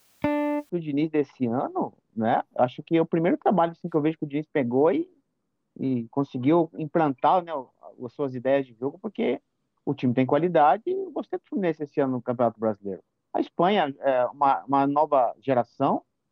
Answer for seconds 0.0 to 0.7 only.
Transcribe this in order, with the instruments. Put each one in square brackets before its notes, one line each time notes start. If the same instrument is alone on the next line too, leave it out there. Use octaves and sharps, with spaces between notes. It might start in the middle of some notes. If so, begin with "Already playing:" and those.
[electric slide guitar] D4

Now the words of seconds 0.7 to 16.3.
do Diniz desse ano, né? Acho que é o primeiro trabalho assim, que eu vejo que o Diniz pegou e e conseguiu implantar né, as suas ideias de jogo, porque o time tem qualidade e eu gostei do Fluminense esse ano no Campeonato Brasileiro. A Espanha é uma, uma nova geração,